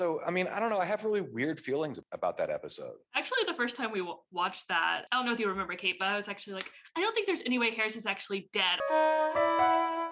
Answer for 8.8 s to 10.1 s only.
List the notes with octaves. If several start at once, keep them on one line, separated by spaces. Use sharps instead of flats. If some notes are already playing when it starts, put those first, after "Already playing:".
Already playing: C#5 D#5
D#4
E4 D5 E5
E5 F#5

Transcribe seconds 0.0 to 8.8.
So, I mean, I don't know. I have really weird feelings about that episode. Actually, the first time we w- watched that, I don't know if you remember, Kate, but I was actually like, I don't think there's any way Harris is actually dead.